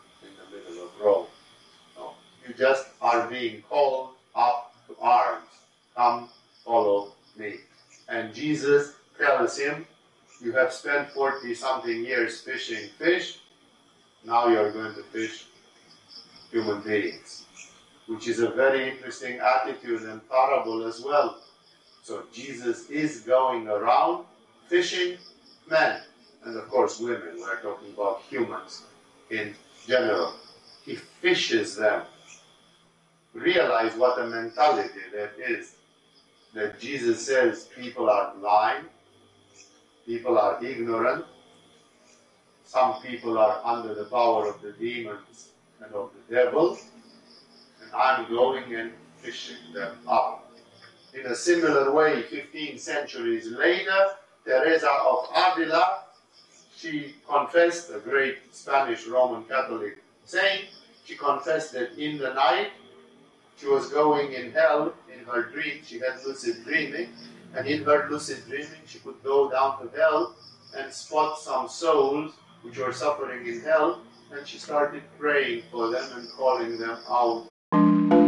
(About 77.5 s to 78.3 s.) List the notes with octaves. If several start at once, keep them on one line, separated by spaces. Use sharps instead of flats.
F3 G#3 D4
A3 D4 F4 B4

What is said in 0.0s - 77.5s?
in the middle of Rome. No. You just are being called up to arms. Come, follow me. And Jesus tells him, You have spent 40 something years fishing fish, now you are going to fish human beings. Which is a very interesting attitude and parable as well so Jesus is going around fishing men, and of course women. We're talking about humans in general. He fishes them. Realize what a mentality that is. That Jesus says people are blind, People are ignorant. Some people are under the power of the demons and of the devil. And I'm going and fishing them up. In a similar way, 15 centuries later, Teresa of Avila, she confessed, a great Spanish Roman Catholic saint, she confessed that in the night she was going in hell in her dream. She had lucid dreaming, and in her lucid dreaming, she could go down to hell and spot some souls which were suffering in hell, and she started praying for them and calling them out